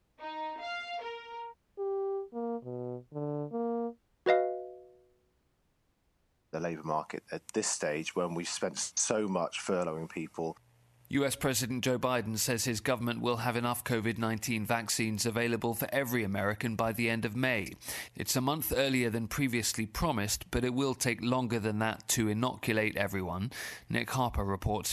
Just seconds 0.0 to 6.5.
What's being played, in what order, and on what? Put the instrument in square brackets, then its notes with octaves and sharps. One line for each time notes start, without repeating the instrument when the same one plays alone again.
[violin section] D#4
F5
A#4
[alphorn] G4
A#3
B2
D3
A#3
[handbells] F#4 B4 D#5 F5